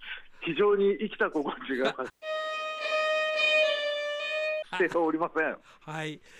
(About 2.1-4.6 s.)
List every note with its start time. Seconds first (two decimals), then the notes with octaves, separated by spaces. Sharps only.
2.23 D#5
2.79 D#5
3.35 D#5
3.64 D5
4.20 D#5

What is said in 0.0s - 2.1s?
非常に生きた心地が